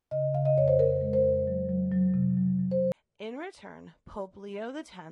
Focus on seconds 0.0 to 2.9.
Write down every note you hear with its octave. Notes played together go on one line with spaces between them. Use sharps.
C#3 D#5
C#3 F5
D#5
F2 C#5
C5
F2 A#4
G#3
C5
F2
F#3
F#3
F#3
C3
F#3
F#3
C5